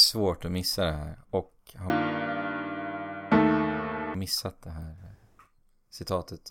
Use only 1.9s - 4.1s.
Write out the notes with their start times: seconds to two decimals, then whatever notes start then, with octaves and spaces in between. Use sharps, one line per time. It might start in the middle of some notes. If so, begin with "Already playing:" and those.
Already playing: G2 D#3 A#3 F4
3.31 D#2 D#3 A3